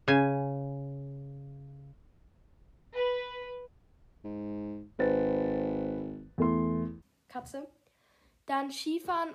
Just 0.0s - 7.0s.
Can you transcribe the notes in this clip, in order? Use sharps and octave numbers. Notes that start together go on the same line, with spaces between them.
C#3 G#5
B4
G#2
G#1 B4 C5 A6
E2 A3 C6